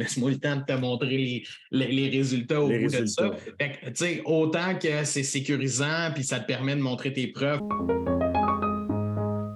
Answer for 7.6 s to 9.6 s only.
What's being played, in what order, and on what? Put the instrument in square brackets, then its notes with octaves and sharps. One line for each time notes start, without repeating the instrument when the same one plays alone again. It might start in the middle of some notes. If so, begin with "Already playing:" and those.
Already playing: [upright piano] G#3
C#6
F2
A#4
F2 C#5
D#5
G#3 G#5
D#6
C#6
G#3 D#6
G#2
G#3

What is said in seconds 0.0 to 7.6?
Laisse-moi le temps de te montrer les, les, résultats au bout de ça. Fait tu sais, autant que c'est sécurisant, puis ça te permet de montrer tes preuves,